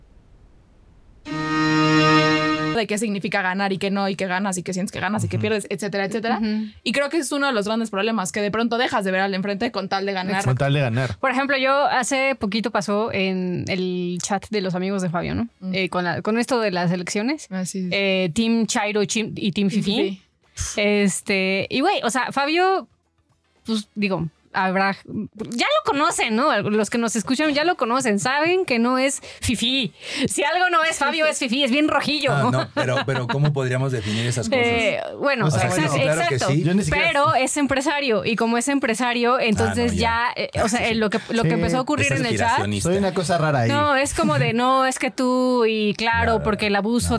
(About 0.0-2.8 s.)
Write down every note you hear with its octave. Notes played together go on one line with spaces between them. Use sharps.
D#3 D#4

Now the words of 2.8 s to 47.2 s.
De qué significa ganar y qué no, y qué ganas y qué sientes que ganas y qué pierdes, etcétera, etcétera. Y creo que es uno de los grandes problemas, que de pronto dejas de ver al enfrente con tal de ganar. Con tal de ganar. Por ejemplo, yo hace poquito pasó en el chat de los amigos de Fabio, ¿no? Eh, con, la- con esto de las elecciones. Así es. Eh, Team Chairo chim- y Team Fifi. Este, y güey, o sea, Fabio, pues digo, habrá, ya lo conocen, ¿no? Los que nos escuchan ya lo conocen, saben que no es Fifi. Si algo no es Fabio, es Fifi, es bien rojillo. Ah, no, pero, pero ¿cómo podríamos definir esas cosas? Eh, bueno, O sea, exacto, bueno, claro que sí. Yo ni siquiera- pero es empresario y como es empresario, entonces Ah, no, ya, ya. eh, o sea, eh, lo que lo que empezó a ocurrir en el chat. Soy una cosa rara ahí. no, es como de no, es que tú y claro, No, porque el abuso no.